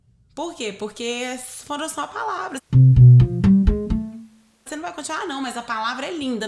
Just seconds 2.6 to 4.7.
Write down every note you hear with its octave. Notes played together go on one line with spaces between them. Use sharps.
C3
B2
F3
G3
G#3
A3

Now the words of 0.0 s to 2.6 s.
Por quê? Porque foram só palavras.